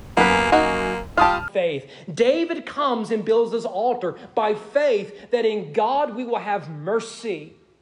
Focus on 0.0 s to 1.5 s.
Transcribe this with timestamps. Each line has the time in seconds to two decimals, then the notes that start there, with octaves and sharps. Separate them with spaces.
0.17 F#2 A#3 B3 B4
0.52 A#3 D#4 F#4
1.18 G3 F4 G4 A5 D#6 F6